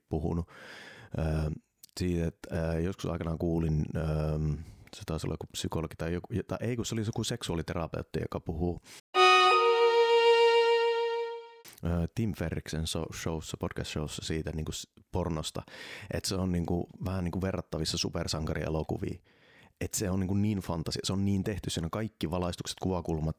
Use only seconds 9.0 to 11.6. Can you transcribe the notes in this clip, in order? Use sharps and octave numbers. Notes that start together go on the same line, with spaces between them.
F#4 D#6
A#4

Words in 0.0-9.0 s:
puhunut. Öö, siitä, että öö, joskus aikanaan kuulin... Öö, se taisi olla joku psykologi tai joku, tai ei kun se oli joku seksuaaliterapeutti, joka puhuu